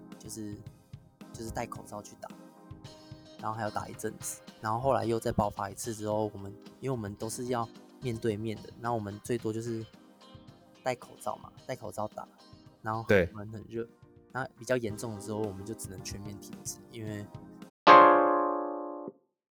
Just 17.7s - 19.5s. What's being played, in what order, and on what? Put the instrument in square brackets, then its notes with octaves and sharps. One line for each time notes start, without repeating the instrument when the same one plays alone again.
[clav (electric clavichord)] D4 F4 G#4 C5 C#5